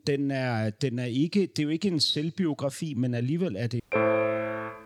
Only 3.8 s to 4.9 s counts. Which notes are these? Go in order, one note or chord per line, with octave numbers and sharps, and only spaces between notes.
A2 A4 C5 D7